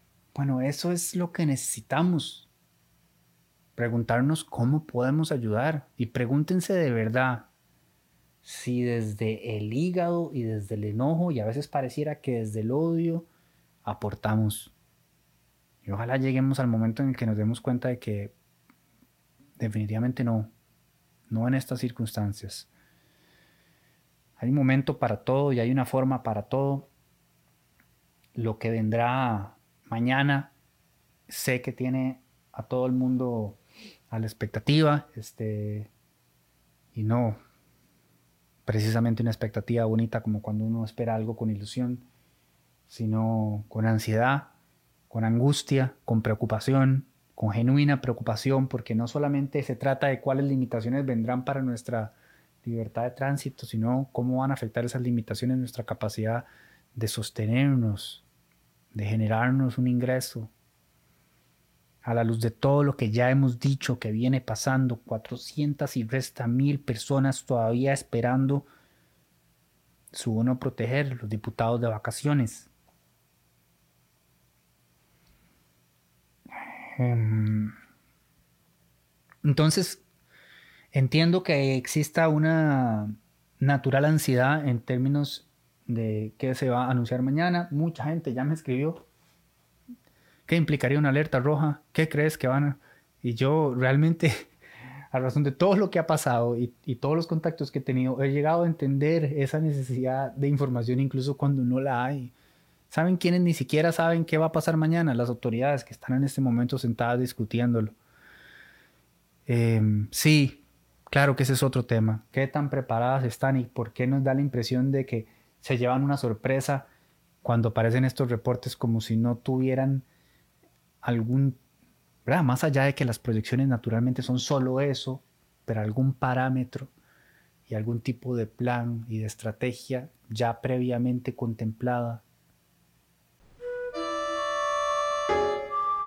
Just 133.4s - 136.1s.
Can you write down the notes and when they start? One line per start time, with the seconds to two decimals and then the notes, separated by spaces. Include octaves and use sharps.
133.60 B4
133.95 E4 D5 E5
134.36 C#6
135.29 G#4 C#5
135.70 D6